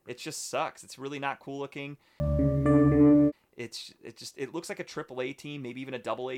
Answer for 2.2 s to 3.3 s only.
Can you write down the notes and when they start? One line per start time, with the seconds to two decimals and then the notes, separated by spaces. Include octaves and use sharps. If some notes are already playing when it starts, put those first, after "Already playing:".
Already playing: D2 D5
2.39 C#3
2.65 D3 D5
2.92 D3